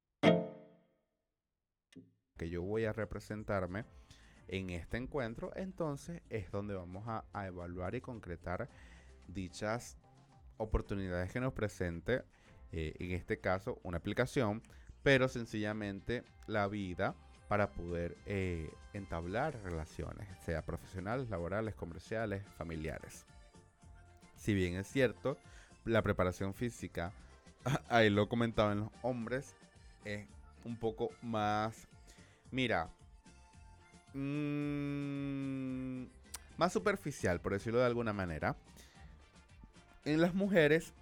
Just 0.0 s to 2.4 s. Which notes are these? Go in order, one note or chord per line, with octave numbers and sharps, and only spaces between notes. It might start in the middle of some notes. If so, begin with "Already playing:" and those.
D3 F3 A3 D#4 A#4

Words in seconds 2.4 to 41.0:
que yo voy a representarme en este encuentro, entonces es donde vamos a, evaluar y concretar dichas oportunidades que nos presente, eh, en este caso, una aplicación, pero sencillamente la vida para poder eh, entablar relaciones, sea profesionales, laborales, comerciales, familiares. Si bien es cierto, la preparación física, ahí lo comentaba en los hombres, es un poco más, mira, mm, más superficial, por decirlo de alguna manera. En las mujeres